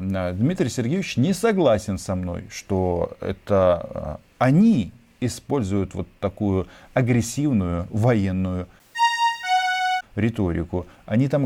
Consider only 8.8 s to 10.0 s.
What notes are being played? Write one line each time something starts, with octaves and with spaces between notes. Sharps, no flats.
A#5
F#5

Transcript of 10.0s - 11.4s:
риторику. Они там